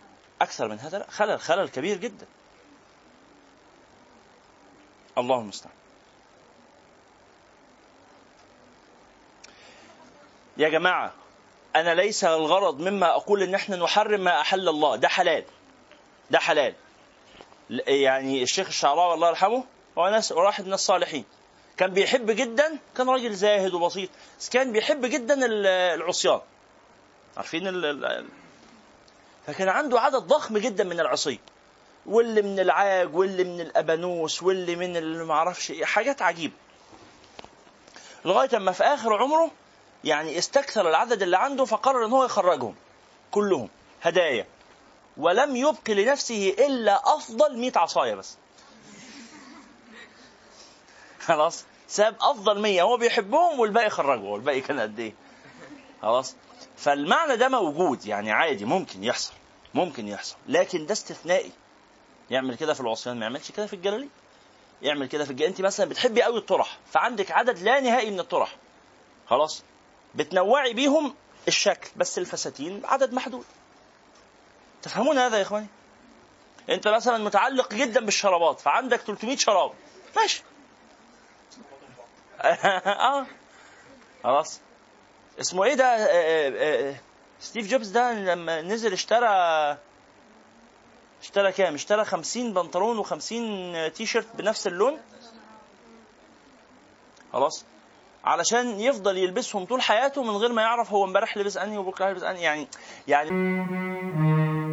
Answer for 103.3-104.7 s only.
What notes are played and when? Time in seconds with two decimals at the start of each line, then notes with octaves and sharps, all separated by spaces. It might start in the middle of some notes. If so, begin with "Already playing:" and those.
Already playing: F#3
103.70 F#3
104.17 D#3